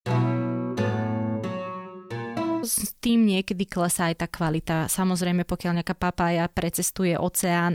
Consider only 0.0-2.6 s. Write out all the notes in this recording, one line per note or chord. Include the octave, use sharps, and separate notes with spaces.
B2 F#3 E4
F#2 A2 B3
F#3
A#2
E4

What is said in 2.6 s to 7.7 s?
s tým niekedy klesá aj tá kvalita. Samozrejme, pokiaľ nejaká papája precestuje oceán